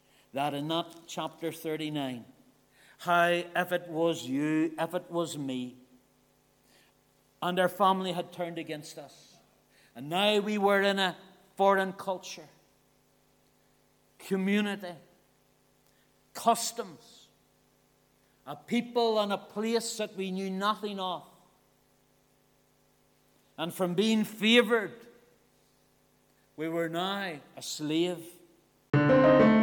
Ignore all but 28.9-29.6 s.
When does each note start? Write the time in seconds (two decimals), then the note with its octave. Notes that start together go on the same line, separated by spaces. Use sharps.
28.93 D3
29.09 C4
29.24 D#4
29.39 A3